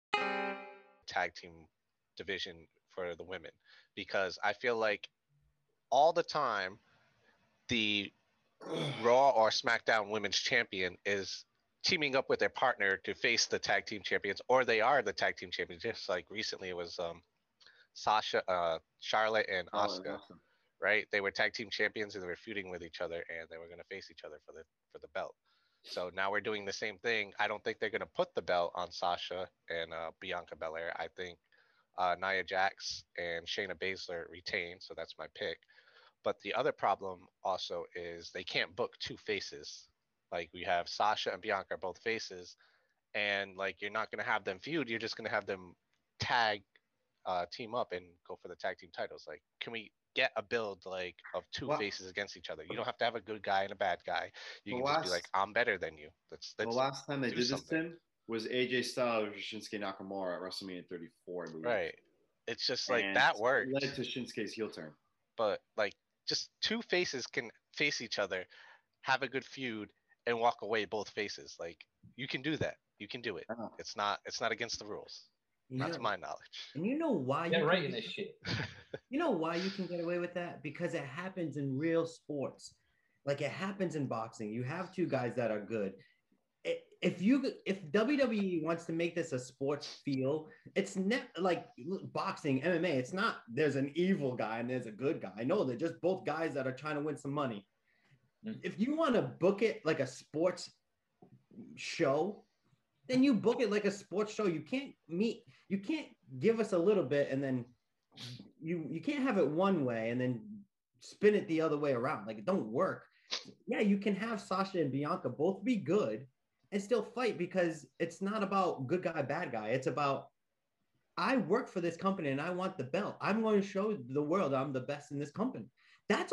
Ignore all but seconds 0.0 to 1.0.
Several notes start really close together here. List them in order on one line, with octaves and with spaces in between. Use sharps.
G#4 C4 G3